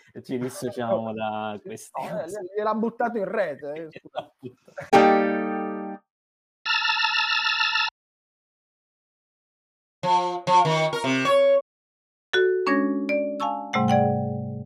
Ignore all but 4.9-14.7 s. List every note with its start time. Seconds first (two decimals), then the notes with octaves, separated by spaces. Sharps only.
4.93 G3 A#3 D#4 G4 A4 G5
6.66 A5 A#5 E6 F6 A6
10.03 F3
10.47 F3
10.65 D#3
10.93 A#4
11.04 C3
11.25 C#5
12.33 F#4 A4
12.66 G#3 C#4 D4 C#5 G#6 A#6
13.09 D5
13.40 F5 G#5 A5 C#6 E6
13.73 G#2 C3 G3 A3 F#5
13.88 G#4 D5 F#5 G5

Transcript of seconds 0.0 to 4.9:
Ci dissociamo da questo. No, gliel'ha buttato in rete. Eh,